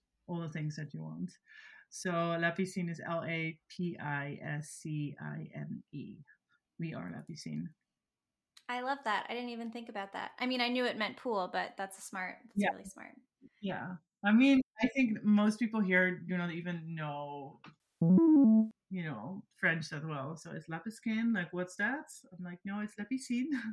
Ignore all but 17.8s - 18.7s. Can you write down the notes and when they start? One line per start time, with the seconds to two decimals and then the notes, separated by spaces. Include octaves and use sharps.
18.01 E3
18.10 F#3
18.18 E4
18.27 D#4
18.36 C#4
18.44 A3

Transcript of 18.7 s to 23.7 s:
you know, French that well. So it's La Piscine, like, what's that? I'm like, no, it's La Piscine.